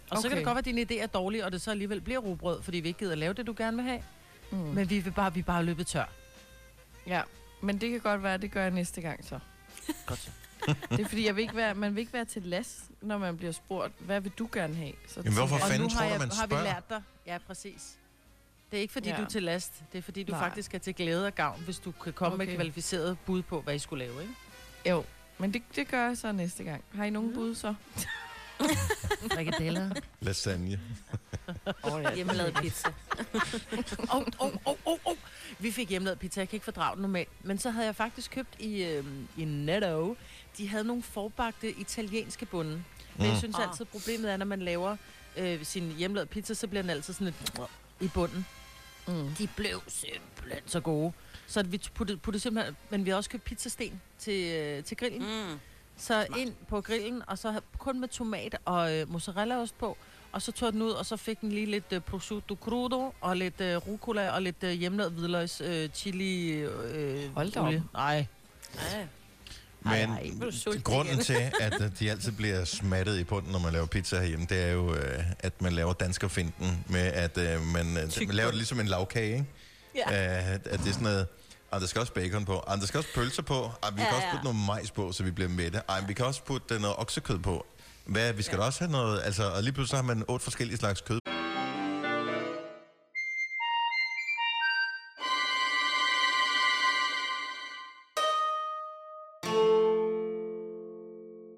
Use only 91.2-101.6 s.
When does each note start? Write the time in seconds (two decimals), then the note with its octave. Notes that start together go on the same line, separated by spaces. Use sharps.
91.26 E2 G3 E4 G#4 C#5
91.54 C2 G5
91.74 G2 D3
92.03 A#2 D4
92.27 E3 D#5
93.14 C7
93.59 A#5
93.90 C7
94.16 D7
94.37 A#5
94.61 G6
95.20 C6 D6 F#6 G6 B6 C7
98.17 D#5
99.43 F3 A3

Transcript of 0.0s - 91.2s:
så kan Okay. det godt være, at dine idéer er dårlige, og det så alligevel bliver rugbrød, fordi vi ikke gider at lave det, du gerne vil have. Mm. Men vi vil bare, vi bare løbet tør. Ja, men det kan godt være, at det gør jeg næste gang så. Godt så. Det er fordi, jeg vil ikke være, man vil ikke være til last, når man bliver spurgt, hvad vil du gerne have? Så Jamen, hvorfor tænker Og jeg, fanden nu har, tror du, jeg, man har vi spørger? lært dig. Ja, præcis. Det er ikke, fordi Ja. du er til last. Det er, fordi du Nej. Faktisk er til glæde og gavn, hvis du kan komme okay. med kvalificeret bud på, hvad I skulle lave, ikke? Jo, men det, det gør jeg så næste gang. Har I nogen Mm. bud så? Frikadeller. Lasagne. Oh, ja. Hjemmelavet pizza. Oh, oh, oh, oh, oh. Vi fik hjemmelavet pizza, jeg kan ikke fordrage den normalt. Men så havde jeg faktisk købt i, øh, i Netto, de havde nogle forbagte italienske bunde. Men jeg Mm. synes Ah. altid, problemet er, når man laver øh, sin hjemmelavede pizza, så bliver den altid sådan lidt i bunden. Mm. De blev simpelthen så gode. Så vi puttede, puttede simpelthen, men vi har også købt pizzasten til, øh, til grillen. Mm. Så ind på grillen, og så kun med tomat og øh, mozzarellaost på. Og så tog den ud, og så fik den lige lidt øh, prosciutto crudo, og lidt øh, rucola, og lidt øh, hjemmelavet hvidløgs øh, chili øh, Hold da olie. op. Nej. Ja. Men Ej, ej, grunden til, at øh, de altid bliver smattet i bunden, når man laver pizza herhjemme, det er jo, øh, at man laver danskerfinden med, at øh, man, man laver det ligesom en lavkage, ikke? Ja. At det er sådan noget, og der skal også bacon på, og der skal også pølser på, og vi Ja, kan også ja. putte noget majs på, så vi bliver mætte. Men vi kan også putte noget oksekød på. Hvad, vi skal ja. da også have noget, altså, og lige pludselig så har man otte forskellige slags kød